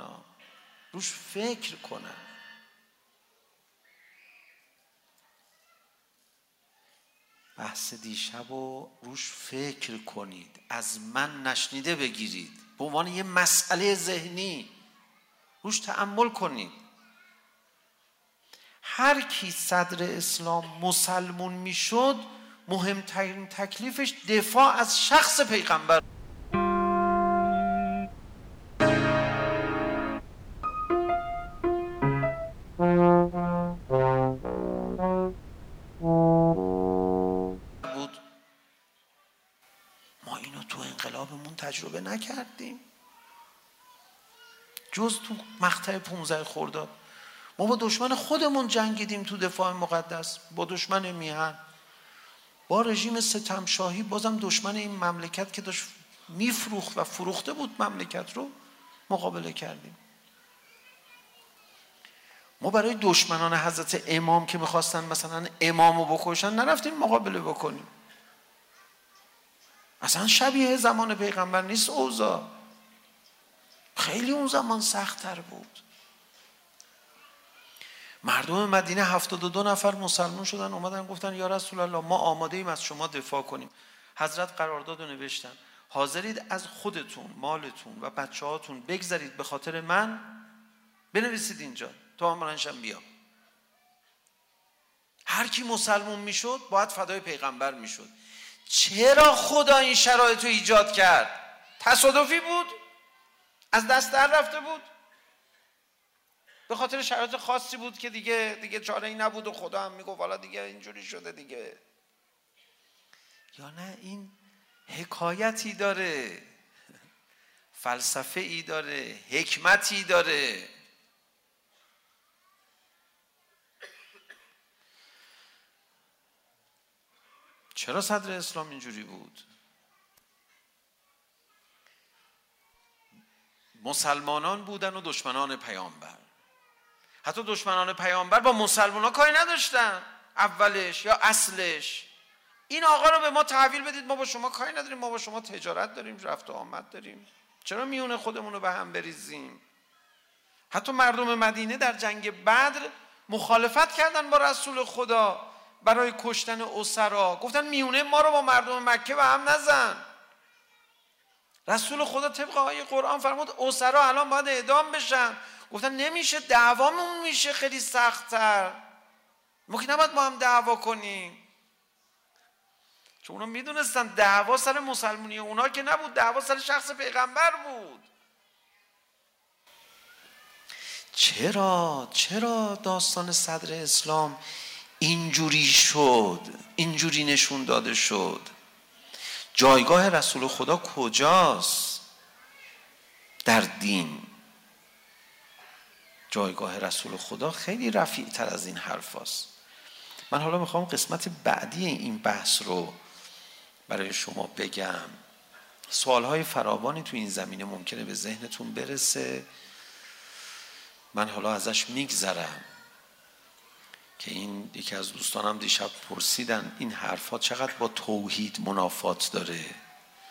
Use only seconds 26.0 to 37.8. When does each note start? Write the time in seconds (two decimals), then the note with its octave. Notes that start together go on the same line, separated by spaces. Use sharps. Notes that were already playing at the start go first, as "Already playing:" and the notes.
26.54 G3 F4 F5
28.80 A2 C#3 D#4 D#5 G6
30.63 D#6
30.90 F4
31.09 F5
31.64 F4
32.02 C#3
32.23 E5
32.79 F3
33.33 F3
33.90 C3
34.42 B1
34.98 F#3
36.02 E3
36.55 F#2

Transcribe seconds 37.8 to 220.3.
بود ما اینو تو انقلابمون تجربه نکردیم جز تو مقطع 15 خرداد ما با دشمن خودمون جنگیدیم تو دفاع مقدس با دشمن میهن با رژیم ستمشاهی بازم دشمن این مملکت که داشت میفروخت و فروخته بود مملکت رو مقابله کردیم ما برای دشمنان حضرت امام که میخواستن مثلا امام رو بکشن نرفتیم مقابله بکنیم اصلا شبیه زمان پیغمبر نیست اوزا خیلی اون زمان سختتر بود مردم مدینه 72 نفر مسلمان شدن اومدن گفتن یا رسول الله ما آماده ایم از شما دفاع کنیم حضرت قرارداد رو نوشتن حاضرید از خودتون مالتون و بچه هاتون بگذارید به خاطر من بنویسید اینجا تا امرنشم بیا هر کی مسلمون میشد باید فدای پیغمبر میشد. چرا خدا این شرایط رو ایجاد کرد؟ تصادفی بود؟ از دست در رفته بود؟ به خاطر شرایط خاصی بود که دیگه دیگه چاره ای نبود و خدا هم میگفت حالا دیگه اینجوری شده دیگه. یا نه این حکایتی داره فلسفه ای داره حکمتی داره چرا صدر اسلام اینجوری بود مسلمانان بودن و دشمنان پیامبر حتی دشمنان پیامبر با مسلمان ها کاری نداشتن اولش یا اصلش این آقا رو به ما تحویل بدید ما با شما کاری نداریم ما با شما تجارت داریم رفت و آمد داریم. چرا میونه خودمون رو به هم بریزیم؟ حتی مردم مدینه در جنگ بدر مخالفت کردن با رسول خدا برای کشتن اسرا. گفتن میونه ما رو با مردم مکه به هم نزن. رسول خدا طبق آیه قرآن فرمود اسرا الان باید اعدام بشن. گفتن نمیشه دعوامون میشه خیلی سخت‌تر. ما که نباید با هم دعوا کنیم. چون اونا میدونستن دعوا سر مسلمونی اونا که نبود دعوا سر شخص پیغمبر بود. چرا؟ چرا داستان صدر اسلام اینجوری شد؟ اینجوری نشون داده شد؟ جایگاه رسول خدا کجاست؟ در دین. جایگاه رسول خدا خیلی رفیع تر از این حرف هست. من حالا میخوام قسمت بعدی این بحث رو برای شما بگم. سوالهای فراوانی تو این زمینه ممکنه به ذهنتون برسه. من حالا ازش میگذرم که این یکی از دوستانم دیشب پرسیدن این حرفا چقدر با توحید منافات داره؟